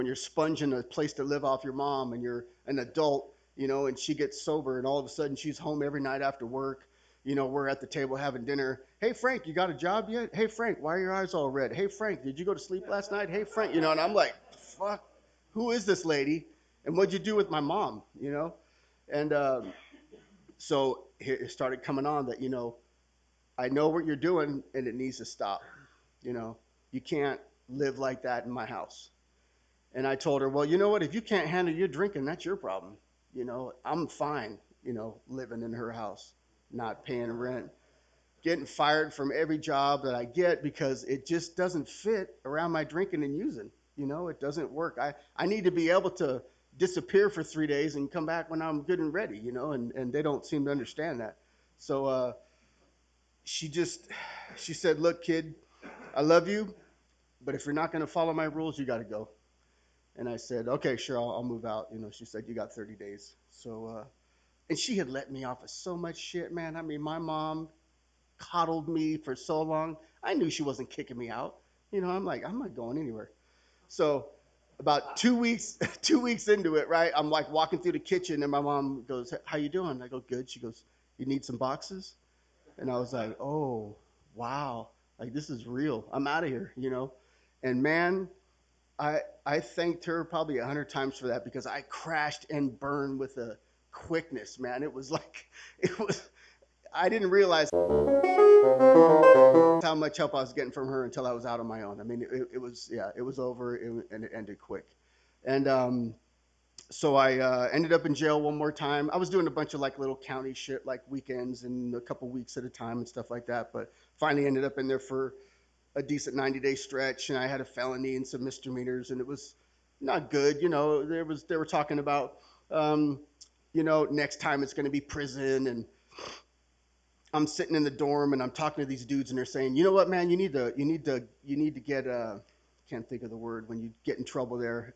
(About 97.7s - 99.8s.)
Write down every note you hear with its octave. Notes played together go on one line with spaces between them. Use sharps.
F2
D2
C#4
F#4
G#4
C3
C4
E3
D#3
C5
C3
E3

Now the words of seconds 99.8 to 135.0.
how much help I was getting from her until I was out on my own. I mean, it, it was, yeah, it was over it, and it ended quick. And um, so I uh, ended up in jail one more time. I was doing a bunch of like little county shit, like weekends and a couple weeks at a time and stuff like that. But finally ended up in there for a decent 90 day stretch. And I had a felony and some misdemeanors, and it was not good. You know, there was they were talking about, um, you know, next time it's going to be prison and I'm sitting in the dorm and I'm talking to these dudes and they're saying, you know what, man, you need to, you need to, you need to get, uh, can't think of the word when you get in trouble there,